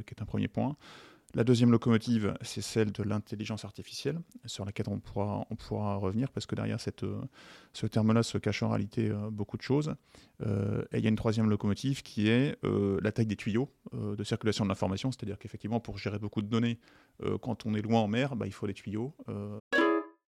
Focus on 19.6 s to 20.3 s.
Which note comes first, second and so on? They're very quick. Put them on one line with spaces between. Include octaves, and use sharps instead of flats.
C#5 D5 E4 G#4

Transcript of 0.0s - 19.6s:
qui est un premier point. La deuxième locomotive, c'est celle de l'intelligence artificielle, sur laquelle on pourra, on pourra revenir, parce que derrière euh, ce terme-là se cache en réalité euh, beaucoup de choses. Euh, et il y a une troisième locomotive qui est la taille des tuyaux de circulation de l'information, c'est-à-dire qu'effectivement, pour gérer beaucoup de données, quand on est loin en mer, bah, il faut des tuyaux